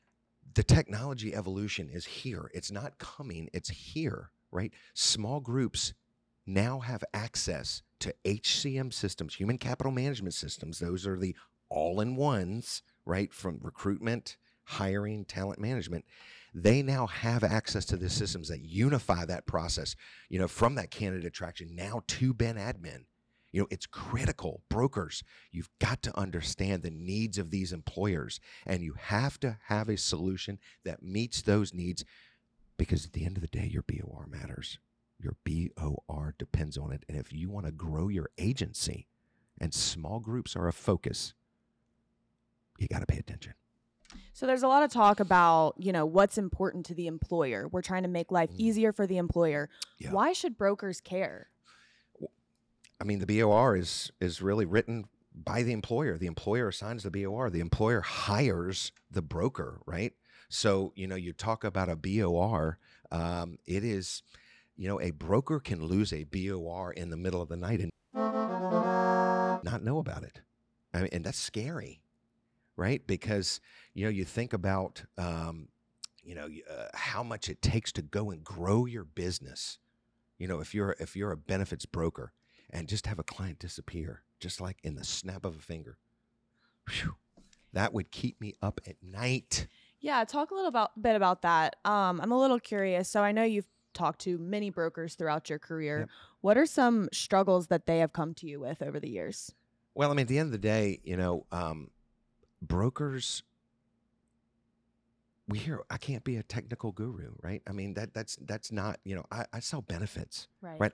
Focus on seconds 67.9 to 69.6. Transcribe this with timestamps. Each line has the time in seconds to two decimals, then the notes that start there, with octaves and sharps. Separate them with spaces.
68.15 A3 C4
68.32 A3 C4
68.47 F#3 A#3
68.58 F#3
68.70 F3 A3
68.81 F#3 A#3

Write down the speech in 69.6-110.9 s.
not know about it. I mean, and that's scary, right? Because you know, you think about, um, you know, uh, how much it takes to go and grow your business. You know, if you're if you're a benefits broker and just have a client disappear, just like in the snap of a finger, whew, that would keep me up at night. Yeah, talk a little about, bit about that. Um, I'm a little curious. So I know you've talked to many brokers throughout your career. Yep. What are some struggles that they have come to you with over the years? Well, I mean, at the end of the day, you know, um, brokers. We hear I can't be a technical guru, right? I mean that that's that's not you know I, I sell benefits, Right. right?